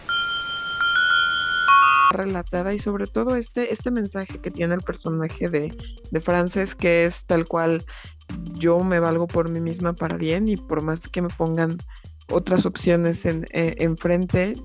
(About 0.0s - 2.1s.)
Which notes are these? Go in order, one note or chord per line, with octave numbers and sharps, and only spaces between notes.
F6
F6
F#6
F6
C#6
D#6